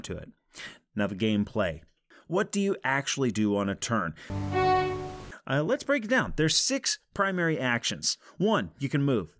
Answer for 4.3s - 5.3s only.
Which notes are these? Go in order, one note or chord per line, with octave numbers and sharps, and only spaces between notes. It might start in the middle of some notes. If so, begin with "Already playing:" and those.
Already playing: G2 D3
F#4